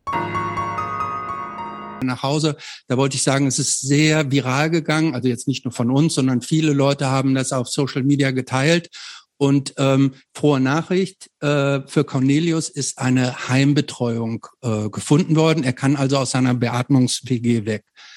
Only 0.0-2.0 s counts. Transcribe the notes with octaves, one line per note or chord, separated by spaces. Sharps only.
C#6
G#1 G#2 F3 A#5
C#6
C#6
D#6
D#6
C#6
A#5